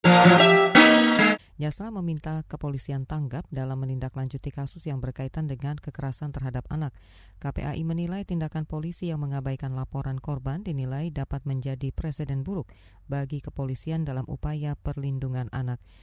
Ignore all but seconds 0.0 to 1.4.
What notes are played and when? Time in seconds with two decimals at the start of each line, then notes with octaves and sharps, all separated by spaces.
0.04 A#2 F3 A#4
0.24 A2 F3 F#3
0.38 G4 E5
0.75 A#3 D#4
1.19 G#3